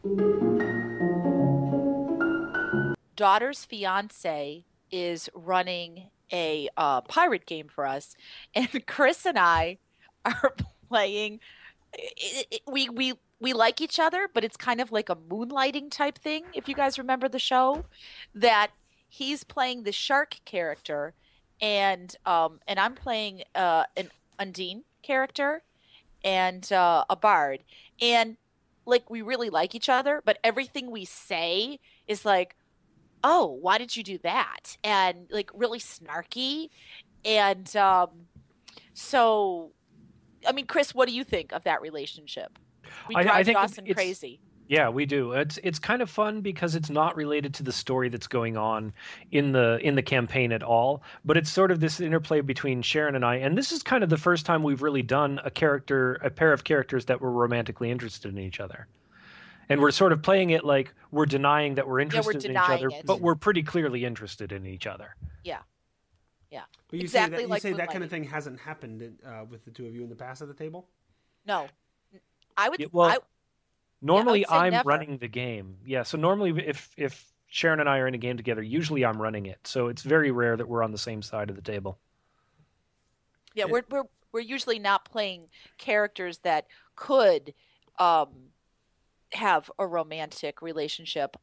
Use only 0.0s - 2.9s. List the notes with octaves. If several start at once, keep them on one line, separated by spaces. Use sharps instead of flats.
G3
G#4
A#2
A#6
F3
C#4
C#3
C#4
E4
F6
F#6
C#2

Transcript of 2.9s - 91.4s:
daughter's fiance is running a uh, pirate game for us, and Chris and I are playing. It, it, we we we like each other, but it's kind of like a moonlighting type thing. If you guys remember the show, that he's playing the shark character, and um, and I'm playing uh, an Undine character and uh, a bard, and like we really like each other, but everything we say is like, "Oh, why did you do that?" and like really snarky, and um, so. I mean, Chris, what do you think of that relationship? We I- I drive think Dawson it's- crazy. Yeah, we do. It's it's kind of fun because it's not related to the story that's going on in the in the campaign at all, but it's sort of this interplay between Sharon and I. And this is kind of the first time we've really done a character a pair of characters that were romantically interested in each other. And we're sort of playing it like we're denying that we're we're interested in each other, it. but we're pretty clearly interested in each other. Yeah. Yeah. But you exactly say that, you like say that kind of thing hasn't happened uh, with the two of you in the past at the table. No. I would Yeah, well, I, Normally, say I'm never. running the game. Yeah, so normally if if Sharon and I are in a game together, usually I'm running it. So it's very rare that we're on the same side of the table. Yeah, we're we're we're usually not playing characters that could um, have a romantic relationship.